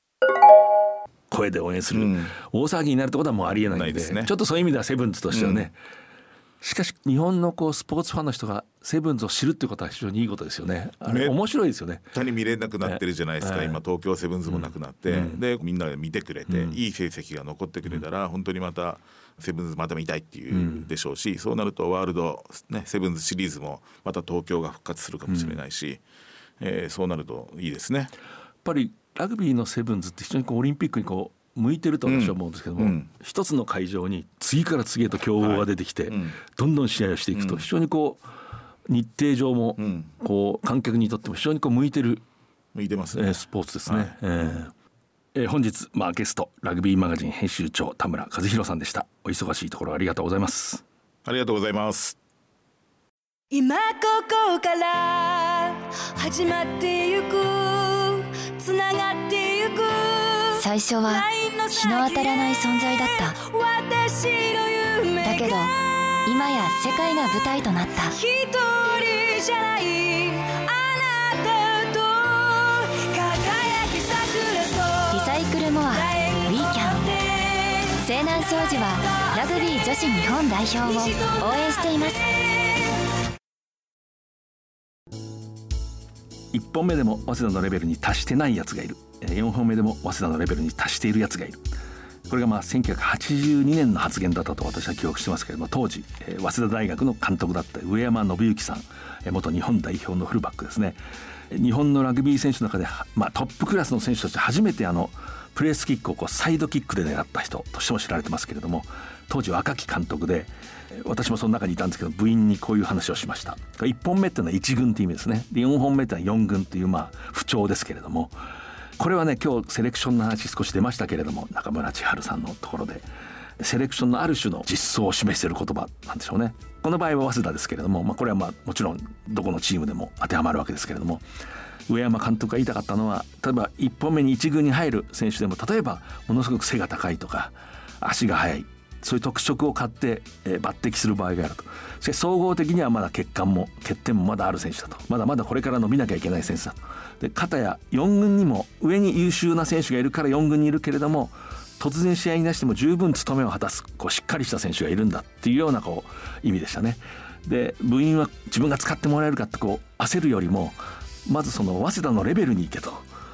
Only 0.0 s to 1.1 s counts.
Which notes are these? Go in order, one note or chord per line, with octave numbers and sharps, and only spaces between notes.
C5
G4
F5
G#5
D#5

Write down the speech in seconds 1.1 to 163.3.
声で応援する、うん、大騒ぎになるってことはもうありえないんで、ね、ちょっとそういう意味ではセブンズとしてはね、うん、しかし日本のこうスポーツファンの人がセブンズを知るってことは非常にいいことですよね。あれ面白いですよね。他に見れなくなってるじゃないですか、今東京セブンズもなくなって、うん、でみんなで見てくれて、いい成績が残ってくれたら、本当にまたセブンズまた見たいっていうでしょうし、そうなるとワールド、ね、セブンズシリーズもまた東京が復活するかもしれないし、うん、えー、そうなるといいですね。やっぱりラグビーのセブンズって非常にこうオリンピックにこう向いてると私は思うんですけども、うん、一つの会場に次から次へと強豪が出てきて、はいうん、どんどん試合をしていくと非常にこう日程上もこう観客にとっても非常にこう向いてる向いてますね、スポーツですね。はい、えー。えー、本日、まあ、ゲストラグビーマガジン編集長田村和弘さんでした。お忙しいところありがとうございます。ありがとうございます。今ここから始まってゆくつながってゆく最初は日の当たらない存在だった。だけど今や世界が舞台となった。一人じゃないサイクルモアウィーキャン西南商事はラグビー女子日本代表を応援しています。本目でも早稲田のレベルに達してないやつがいる。4本目でも早稲田のレベルに達しているやつがいる。これがまあ1982年の発言だったと私は記憶してますけれども当時 早稲田大学の監督だった上山信之さん元日本代表のフルバックですね。日本のラグビー選手の中で、まあ、トップクラスの選手として初めてあのプレスキックをこうサイドキックで狙った人としても知られてますけれども当時若き監督で私もその中にいたんですけど部員にこういう話をしました。1本目っていうのは1軍っていう意味ですね。で4本目っていうのは4軍っていうまあ不調ですけれども。これはね今日セレクションの話少し出ましたけれども中村千春さんのところで。セレクションのある種の実相を示している言葉なんでしょうね。この場合は早稲田ですけれども、まあ、これはまあもちろんどこのチームでも当てはまるわけですけれども。上山監督が言いたかったのは例えば1本目に1軍に入る選手でも例えばものすごく背が高いとか 足が速い。そういう特色を買って、えー、抜擢する場合があると。しかし総合的にはまだ欠陥も欠点もまだある選手だと。まだまだこれから伸びなきゃいけない選手だと。で片や4軍にも上に優秀な選手がいるから4軍にいるけれども 突然試合に出しても十分務めを果たすこうしっかりした選手がいるんだっていうようなこう意味でしたね。で部員は自分が使ってもらえるかってこう焦るよりもまずその早稲田のレベルに行けと。